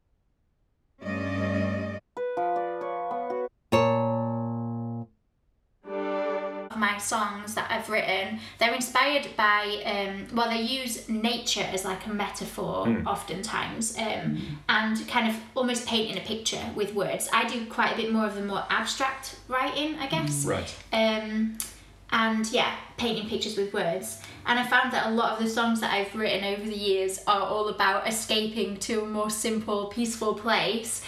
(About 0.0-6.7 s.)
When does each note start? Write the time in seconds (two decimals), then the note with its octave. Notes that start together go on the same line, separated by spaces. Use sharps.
1.02 G2 A3 C#4 D5 D#5
2.17 B4
2.37 F3
2.56 D5
2.81 C#5
3.11 B3
3.30 F#4
3.72 A#2 C#5 A5
5.86 G3 D4 A4 D5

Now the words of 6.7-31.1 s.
of my songs that I've written they're inspired by um, well they use nature as like a metaphor oftentimes, um, and kind of almost painting a picture with words. I do quite a bit more of the more abstract writing, I guess Right. um, and yeah, painting pictures with words. And I found that a lot of the songs that I've written over the years are all about escaping to a more simple, peaceful place.